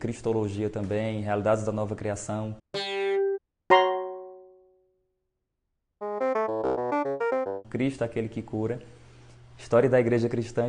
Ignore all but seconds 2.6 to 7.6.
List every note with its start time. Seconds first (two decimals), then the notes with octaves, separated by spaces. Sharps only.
2.74 G3
3.70 F#4 C#5 A#5 C6
6.01 G#3
6.20 C4
6.35 A3
6.48 A2
6.63 C2
6.77 B2
6.91 D4
7.05 C#3
7.20 A#4
7.32 C4
7.46 G2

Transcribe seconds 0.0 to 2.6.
cristologia também, realidades da nova criação,